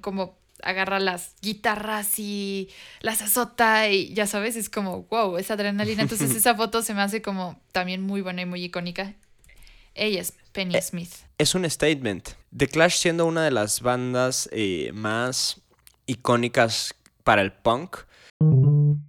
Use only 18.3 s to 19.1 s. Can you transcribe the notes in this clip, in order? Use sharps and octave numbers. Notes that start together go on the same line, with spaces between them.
D#3
C3
D3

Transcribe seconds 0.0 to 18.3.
como agarra las guitarras y las azota y ya sabes, es como, wow, esa adrenalina. Entonces esa foto se me hace como también muy buena y muy icónica. Ella es Penny Smith. Es un statement. The Clash siendo una de las bandas eh, más icónicas para el punk.